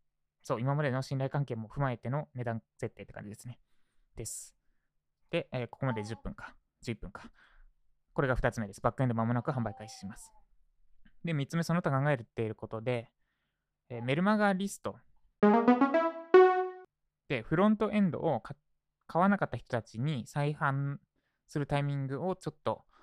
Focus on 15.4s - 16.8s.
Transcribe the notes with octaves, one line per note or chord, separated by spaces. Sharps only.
G#3
A#3
B3
C#4
E4
F#4